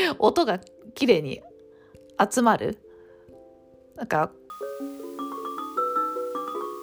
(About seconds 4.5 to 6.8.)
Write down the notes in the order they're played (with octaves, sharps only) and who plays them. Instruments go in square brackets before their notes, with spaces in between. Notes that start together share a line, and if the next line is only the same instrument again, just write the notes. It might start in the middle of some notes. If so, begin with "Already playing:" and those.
Already playing: [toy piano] D#6
G#4 C#5
C#4
F4 A4
C#4 D6
C#6
A4
F4 D6
D#4 D#6
F#4 B4 E6
D#4 E6
F#4 B4
D4 D6
D#6
F4 G#4
C#6